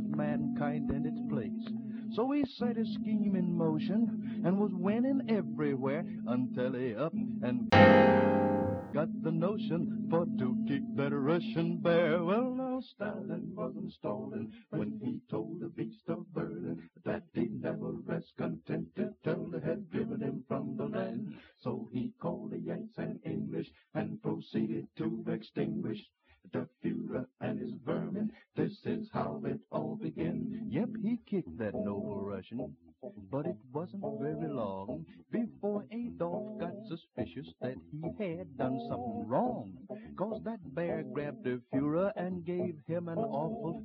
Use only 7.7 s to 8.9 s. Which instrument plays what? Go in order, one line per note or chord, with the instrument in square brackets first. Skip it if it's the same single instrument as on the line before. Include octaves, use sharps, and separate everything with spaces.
[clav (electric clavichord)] G2 E3 G#3 A#3 C4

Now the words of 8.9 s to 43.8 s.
got the notion for to kick that Russian bear. Well, now Stalin wasn't when he told the beast of Berlin that he'd never rest contented till they had driven him from the land. So he called the Yanks and English and proceeded to extinguish the And his vermin. This is how it all began. Yep, he kicked that noble Russian. But it wasn't very long before Adolf got suspicious that he had done something wrong. Cause that bear grabbed the Führer and gave him an awful